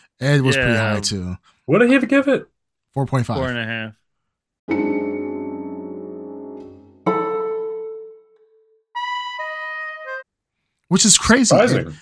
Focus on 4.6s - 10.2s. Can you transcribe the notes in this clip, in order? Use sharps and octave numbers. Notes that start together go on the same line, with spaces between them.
F#2 G#3 C4 D4 D#4 C#7
A4 B5
B5
D#5
C5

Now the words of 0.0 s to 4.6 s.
Ed was pretty high too, What did he give it? Four point Four five, and a half.